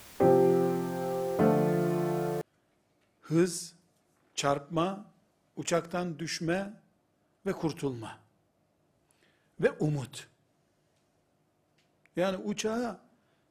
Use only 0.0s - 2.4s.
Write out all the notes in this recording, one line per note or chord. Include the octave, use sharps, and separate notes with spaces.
C3 F3 C4 G4
D3 F3 A3 F4